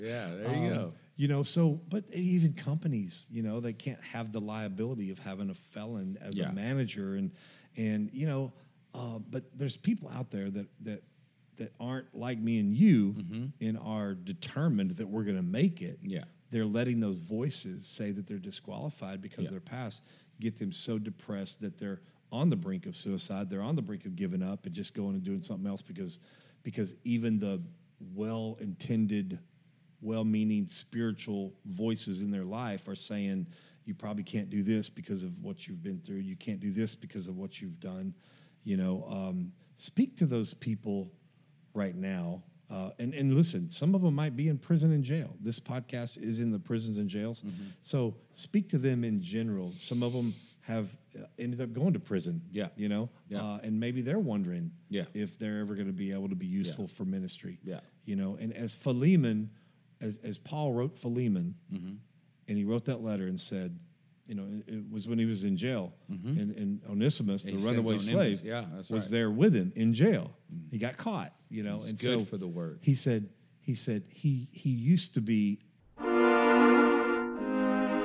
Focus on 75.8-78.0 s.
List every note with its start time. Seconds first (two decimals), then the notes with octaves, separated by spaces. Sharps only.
76.01 B3 D4 F4 A#4
77.37 G#3 C4 D#4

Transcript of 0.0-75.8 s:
Oh. Yeah, there you go. You know, so but even companies, you know, they can't have the liability of having a felon as Yeah. a manager, and and you know, uh, but there's people out there that that that aren't like me and you and are determined that we're going to make it. Mm-hmm. Yeah. They're letting those voices say that they're disqualified because Yeah. their past get them so depressed that they're on the brink of suicide. They're on the brink of giving up and just going and doing something else because because even the well intended, well meaning spiritual voices in their life are saying you probably can't do this because of what you've been through. You can't do this because of what you've done. You know, um, speak to those people right now. Uh, and, and listen, some of them might be in prison and jail. This podcast is in the prisons and jails. Mm-hmm. So speak to them in general. Some of them have uh, ended up going to prison. Yeah. You know, Yeah. uh, and maybe they're wondering Yeah. if they're ever going to be able to be useful for ministry. Yeah. You know, and as Philemon, as, as Paul wrote Philemon, and he wrote that letter and said, you know, it, was when he was in jail, mm-hmm. and, and Onesimus, And the runaway Onesimus. slave, Yeah, that's was right. there with him in jail. Mm-hmm. He got caught, you know, and good so for the work. He said, he said he he used to be